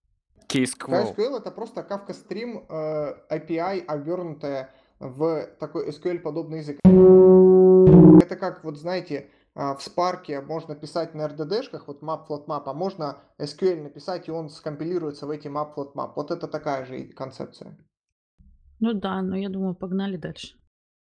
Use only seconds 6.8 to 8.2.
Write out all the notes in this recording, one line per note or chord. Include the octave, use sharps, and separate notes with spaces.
F#3
D#3
F3